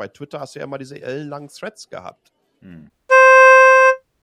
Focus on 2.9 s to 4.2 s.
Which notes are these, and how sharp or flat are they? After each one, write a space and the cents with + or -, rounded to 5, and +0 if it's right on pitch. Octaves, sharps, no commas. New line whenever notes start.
C5 +0